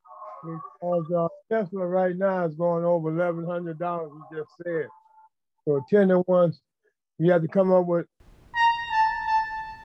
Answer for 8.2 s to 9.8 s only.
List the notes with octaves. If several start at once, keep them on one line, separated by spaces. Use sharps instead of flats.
A#5
A5
A5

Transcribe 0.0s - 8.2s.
because uh, Tesla right now is going over eleven hundred dollars. You just said so. Ten to ones, you have to come up with.